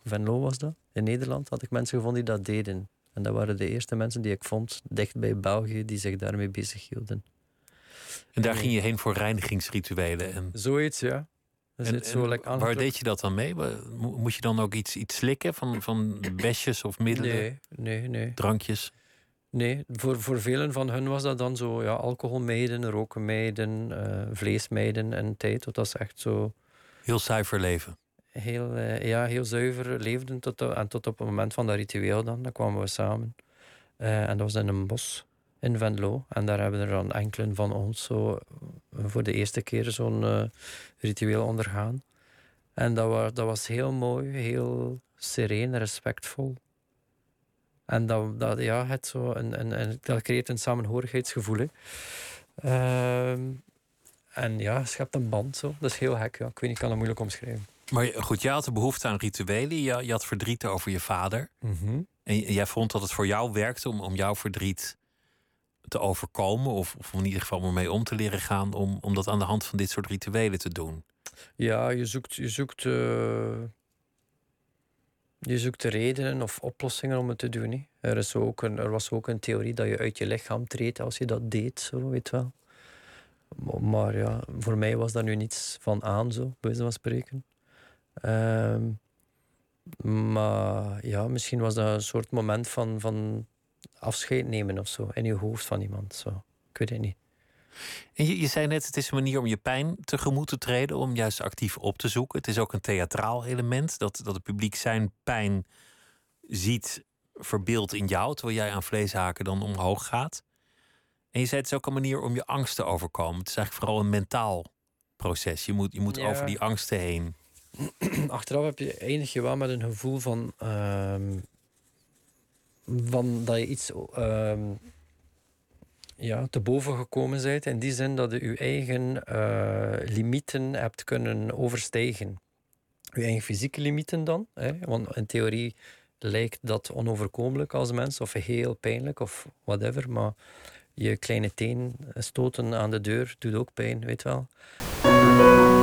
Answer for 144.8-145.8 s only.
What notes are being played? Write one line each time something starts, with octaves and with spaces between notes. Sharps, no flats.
B2 C#5
B2
F#3 B4
F#3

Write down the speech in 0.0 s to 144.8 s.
Venlo was dat. In Nederland had ik mensen gevonden die dat deden. En dat waren de eerste mensen die ik vond dicht bij België die zich daarmee bezig hielden. En daar ging je heen voor reinigingsrituelen? En... Zoiets, ja. En, zo waar deed je dat dan mee? Moet je dan ook iets, iets slikken van, van besjes of middelen? Nee, nee, nee. Drankjes? Nee, voor, voor velen van hun was dat dan zo ja, alcohol meiden, roken uh, vlees meiden en tijd. Dat was echt zo... Heel zuiver leven? Heel, uh, ja, heel zuiver leefden. Tot, en tot op het moment van dat ritueel dan, dan kwamen we samen. Uh, en dat was in een bos in Venlo. En daar hebben er dan enkelen van ons zo voor de eerste keer zo'n uh, ritueel ondergaan. En dat was, dat was heel mooi, heel sereen, respectvol. En dat, dat, ja, het zo een, een, een, dat creëert een samenhorigheidsgevoel. Uh, en ja, je schept een band zo. Dat is heel gek. Ja. Ik weet niet, ik kan het moeilijk omschrijven. Maar goed, jij had de behoefte aan rituelen. Je, je had verdriet over je vader. Mm En jij vond dat het voor jou werkte om, om jouw verdriet te overkomen, of, of in ieder geval mee om te leren gaan, om, om dat aan de hand van dit soort rituelen te doen? Ja, je zoekt, je zoekt, uh, je zoekt redenen of oplossingen om het te doen. Er, is ook een, er was ook een theorie dat je uit je lichaam treedt als je dat deed, zo weet wel. Maar ja, voor mij was daar nu niets van aan, zo, bij wijze van spreken. Uh, maar ja, misschien was dat een soort moment van, van afscheid nemen of zo in je hoofd van iemand. Zo. Ik weet het niet. En je, je zei net, het is een manier om je pijn tegemoet te treden, om juist actief op te zoeken. Het is ook een theatraal element, dat, dat het publiek zijn pijn ziet, verbeeld in jou, terwijl jij aan vleeshaken dan omhoog gaat. En je zei, het is ook een manier om je angst te overkomen. Het is eigenlijk vooral een mentaal proces. Je moet, je moet Ja. over die angsten heen. Achteraf heb je, eindig je wel met een gevoel van, ehm, van dat je iets ehm, ja, te boven gekomen bent. In die zin dat je je eigen eh, limieten hebt kunnen overstijgen. Je eigen fysieke limieten dan. Hè? Want in theorie lijkt dat onoverkomelijk als mens, of heel pijnlijk, of whatever. Maar je kleine teen stoten aan de deur doet ook pijn, weet wel.